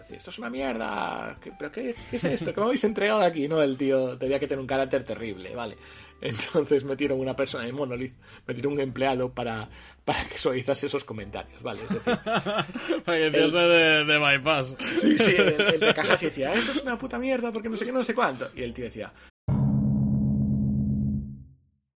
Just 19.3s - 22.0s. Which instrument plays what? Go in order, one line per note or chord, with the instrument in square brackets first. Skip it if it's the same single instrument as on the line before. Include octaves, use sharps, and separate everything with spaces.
[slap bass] F1 C#2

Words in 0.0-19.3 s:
Decir, esto es una mierda, ¿qué- ¿pero qué, qué es esto? ¿Qué me habéis entregado aquí? No, el tío tenía que tener un carácter terrible, ¿vale? Entonces metieron una persona en Monolith, metieron un empleado para, para que suavizase esos comentarios, ¿vale? Es decir, Para que hiciese de, de bypass. sí, sí, el, el Takahashi decía, eso es una puta mierda porque no sé qué, no sé cuánto. Y el tío decía,